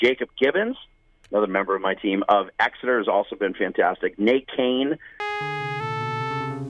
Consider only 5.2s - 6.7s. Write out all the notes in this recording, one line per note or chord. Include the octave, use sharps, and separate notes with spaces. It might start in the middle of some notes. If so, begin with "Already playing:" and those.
Already playing: G#4
D3
C3
A#2 A4
B2
C3
C#3
C3
C#3